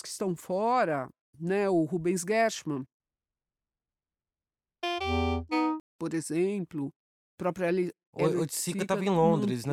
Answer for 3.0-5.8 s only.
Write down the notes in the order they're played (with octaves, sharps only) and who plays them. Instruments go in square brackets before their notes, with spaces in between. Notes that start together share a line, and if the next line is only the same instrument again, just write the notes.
[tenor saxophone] F4
[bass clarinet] E2 [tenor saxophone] G4
[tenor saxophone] B3 [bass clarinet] D#4